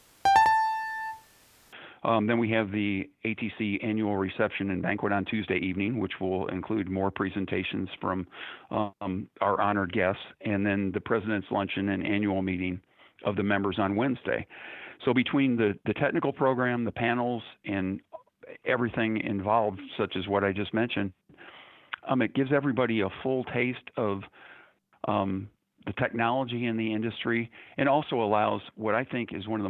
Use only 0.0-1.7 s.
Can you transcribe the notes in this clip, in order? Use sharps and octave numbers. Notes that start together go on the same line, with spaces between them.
G5
A5
A5